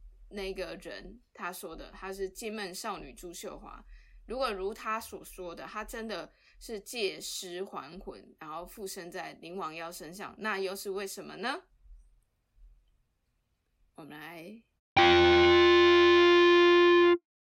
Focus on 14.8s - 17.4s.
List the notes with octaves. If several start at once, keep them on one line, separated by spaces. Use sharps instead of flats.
F4 G5